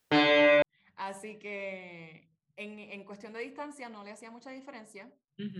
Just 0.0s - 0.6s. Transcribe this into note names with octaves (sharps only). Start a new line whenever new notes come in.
D3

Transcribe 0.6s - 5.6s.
Así que en, en, cuestión de distancia no le hacía mucha diferencia.